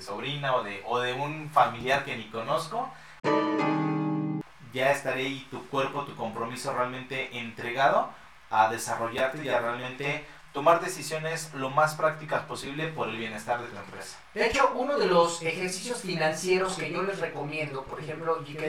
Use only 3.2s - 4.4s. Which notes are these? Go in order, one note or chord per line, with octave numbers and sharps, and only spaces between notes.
C#2 A2 D#4 A4 D5 B5
C2 G#2 D#3 D4 G#4